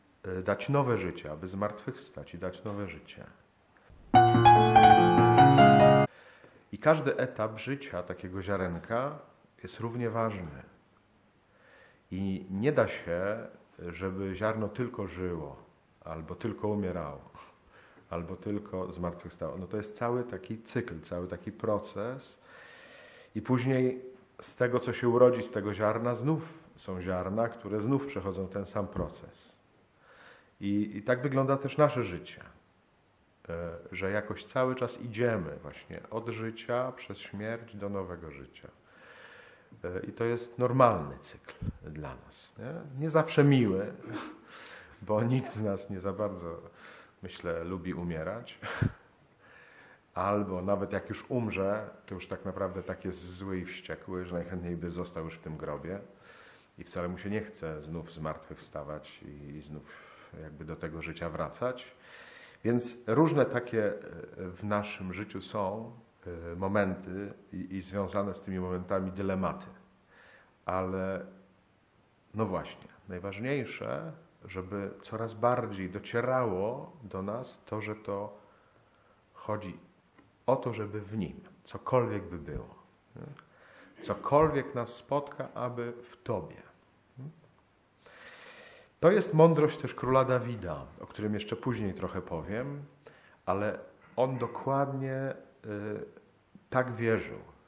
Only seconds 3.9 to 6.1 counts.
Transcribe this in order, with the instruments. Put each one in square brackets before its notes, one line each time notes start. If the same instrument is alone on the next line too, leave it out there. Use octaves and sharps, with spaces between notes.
[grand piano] A#2 F#5
A#2
G#5
A3
A3 G5
F#5
G5
F3
A#2
C#3 F#5
G#3 F5
C#3 D#5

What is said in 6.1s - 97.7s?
I każdy etap życia takiego ziarenka jest równie ważny. I nie da się, żeby ziarno tylko żyło, albo tylko umierało, albo tylko zmartwychwstało. No to jest cały taki cykl, cały taki proces. I później z tego, co się urodzi z tego ziarna, znów są ziarna, które znów przechodzą ten sam proces. I, I, tak wygląda też nasze życie, e, że jakoś cały czas idziemy właśnie od życia przez śmierć do nowego życia. E, I to jest normalny cykl dla nas. Nie, nie zawsze miły, bo nikt z nas nie za bardzo, myślę, lubi umierać. Albo nawet jak już umrze, to już tak naprawdę tak jest zły i wściekły, że najchętniej by został już w tym grobie i wcale mu się nie chce znów zmartwychwstawać i znów jakby do tego życia wracać. Więc różne takie e, w naszym życiu są e, momenty i, i związane z tymi momentami dylematy. Ale no właśnie, najważniejsze, żeby coraz bardziej docierało do nas to, że to chodzi o to, żeby w nim, cokolwiek by było, cokolwiek nas spotka, aby w Tobie. To jest mądrość też króla Dawida, o którym jeszcze później trochę powiem, ale on dokładnie y, tak wierzył.